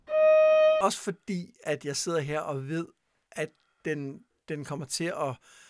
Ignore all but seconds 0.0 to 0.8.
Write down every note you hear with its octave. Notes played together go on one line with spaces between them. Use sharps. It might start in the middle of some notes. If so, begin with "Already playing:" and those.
D#5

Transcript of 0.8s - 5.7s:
også fordi, at jeg sidder her og ved, at den, den kommer til at,